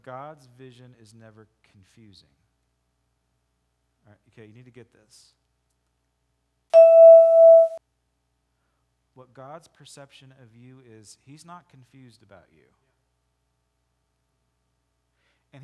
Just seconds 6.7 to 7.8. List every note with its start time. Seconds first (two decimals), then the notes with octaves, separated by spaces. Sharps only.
6.74 E5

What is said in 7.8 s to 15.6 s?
What God's perception of you is, He's not confused about you. And